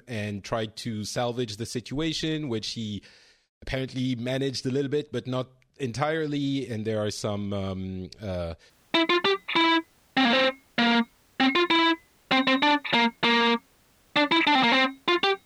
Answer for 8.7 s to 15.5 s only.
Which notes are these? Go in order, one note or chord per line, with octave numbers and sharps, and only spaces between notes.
E4
F4
G4
E4
C4
A#3
C4
A#3
C4
F4
E4
C4
C4
D4
A#3
A#3
D4
E4
D4
C4
A#3
C4
F4
G4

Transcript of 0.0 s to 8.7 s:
and tried to salvage the situation, which he apparently managed a little bit, but not entirely. And there are some um, uh,